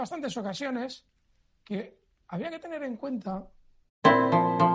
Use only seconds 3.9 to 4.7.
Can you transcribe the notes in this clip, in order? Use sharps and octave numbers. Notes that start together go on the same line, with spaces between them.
A#2 C4 E4
F3
F3